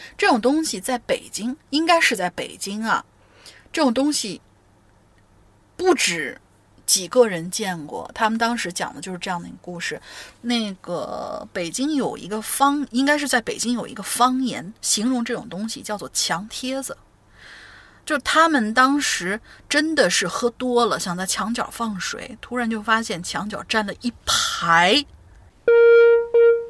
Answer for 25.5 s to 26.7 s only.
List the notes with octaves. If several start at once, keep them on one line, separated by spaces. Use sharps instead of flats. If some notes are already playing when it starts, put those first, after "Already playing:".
A#4
A#4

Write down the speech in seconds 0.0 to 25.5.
这种东西在北京，应该是在北京啊。这种东西不止几个人见过。他们当时讲的就是这样的一个故事。那个北京有一个方，应该是在北京有一个方言，形容这种东西叫做“墙贴子”。就他们当时真的是喝多了，想在墙角放水，突然就发现墙角站了一排，